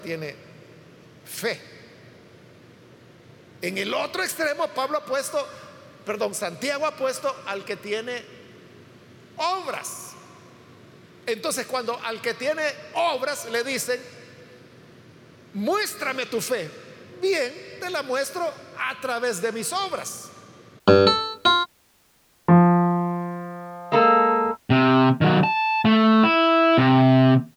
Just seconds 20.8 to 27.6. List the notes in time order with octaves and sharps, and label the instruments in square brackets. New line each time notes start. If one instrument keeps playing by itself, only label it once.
[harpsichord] G2
A4
F4
[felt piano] F3
[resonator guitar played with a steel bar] G#3 A#3 A4
[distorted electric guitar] C3
D#3 F#3
A5
A3
E4
C3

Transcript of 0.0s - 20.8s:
tiene fe? En el otro extremo, Pablo ha puesto, perdón, Santiago ha puesto al que tiene obras. Entonces, cuando al que tiene obras le dicen, muéstrame tu fe, bien, te la muestro a través de mis obras.